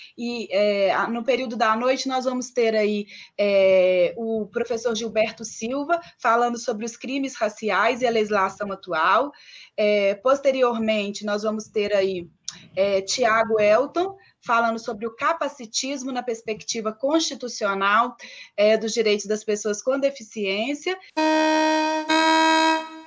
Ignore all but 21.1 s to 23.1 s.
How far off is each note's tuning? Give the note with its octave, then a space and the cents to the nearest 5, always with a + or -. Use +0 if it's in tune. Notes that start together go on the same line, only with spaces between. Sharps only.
D#4 +5
D#4 +45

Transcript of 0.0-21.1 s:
E é, no período da noite nós vamos ter aí é, o professor Gilberto Silva falando sobre os crimes raciais e a legislação atual. É, posteriormente, nós vamos ter aí é, Tiago Elton falando sobre o capacitismo na perspectiva constitucional é, dos direitos das pessoas com deficiência.